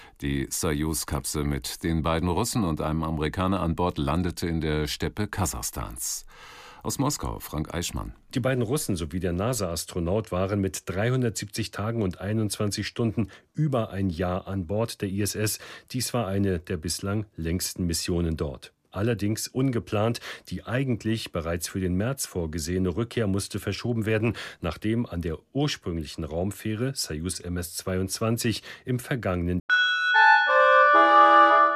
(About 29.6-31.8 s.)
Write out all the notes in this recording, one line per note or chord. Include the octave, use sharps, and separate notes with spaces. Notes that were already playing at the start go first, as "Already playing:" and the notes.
E6 F#6
G#5 A5
C5 D5
E4 G#4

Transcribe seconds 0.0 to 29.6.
Die Soyuz-Kapsel mit den beiden Russen und einem Amerikaner an Bord landete in der Steppe Kasachstans. Aus Moskau, Frank Eichmann. Die beiden Russen sowie der NASA-Astronaut waren mit 370 Tagen und 21 Stunden über ein Jahr an Bord der ISS. Dies war eine der bislang längsten Missionen dort allerdings ungeplant. Die eigentlich bereits für den März vorgesehene Rückkehr musste verschoben werden, nachdem an der ursprünglichen Raumfähre Soyuz MS-22 im vergangenen